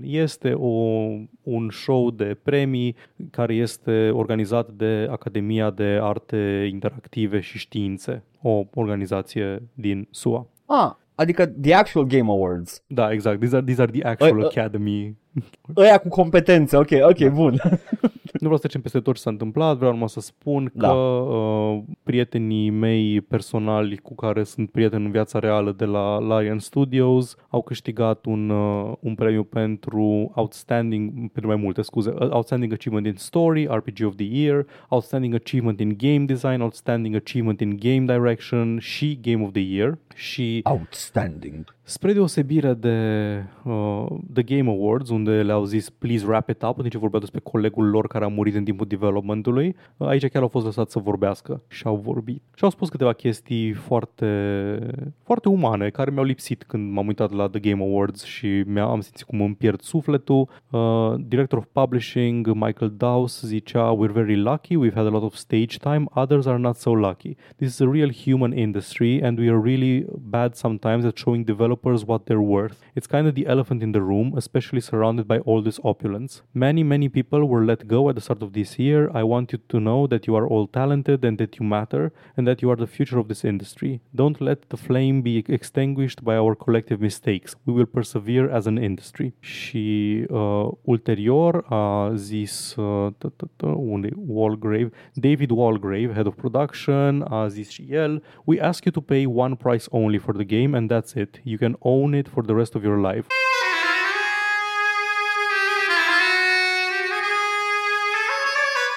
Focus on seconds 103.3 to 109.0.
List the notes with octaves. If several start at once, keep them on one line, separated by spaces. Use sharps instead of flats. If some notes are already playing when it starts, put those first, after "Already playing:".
Already playing: C5
B4
F#4
E4
F4
F#4
G4
G#4
G#4
G4
G#4
G4
F4
E4
F4
F#4
G4
F#4
G#4
G#4
A4
C#5
C#5
D5
C#5
B4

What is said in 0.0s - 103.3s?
Este o, un show de premii care este organizat de Academia de Arte Interactive și Științe, o organizație din SUA. Ah, adică The Actual Game Awards. Da, exact. These are, these are the actual Ă, ă. academy Ăia cu competențe, ok, ok, bun. Nu vreau să trecem peste tot ce s-a întâmplat, vreau numai să spun că Da. uh, prietenii mei personali cu care sunt prieten în viața reală de la Lion Studios au câștigat un, uh, un premiu pentru Outstanding, pentru mai multe scuze, uh, Outstanding Achievement in Story, RPG of the Year, Outstanding Achievement in Game Design, Outstanding Achievement in Game Direction și Game of the Year și Outstanding. Spre deosebire de uh, The Game Awards, unde le-au zis please wrap it up, în timp ce vorbeau despre colegul lor care a murit în timpul developmentului, uh, aici chiar au fost lăsați să vorbească și au vorbit. Și au spus câteva chestii foarte, foarte umane, care mi-au lipsit când m-am uitat la The Game Awards și mi-am simțit cum îmi pierd sufletul. Uh, Director of Publishing, Michael Dawes, zicea We're very lucky, we've had a lot of stage time, others are not so lucky. This is a real human industry and we are really bad sometimes at showing developers what they're worth. It's kind of the elephant in the room, especially surrounded by all this opulence. Many, many people were let go at the start of this year. I want you to know that you are all talented and that you matter and that you are the future of this industry. Don't let the flame be extinguished by our collective mistakes. We will persevere as an industry. Și uh, ulterior zis uh, t- t- t- unde e? Walgrave, David Walgrave, head of production, a zis și el, we ask you to pay one price only for the game and that's it. You can own it for the rest of your life.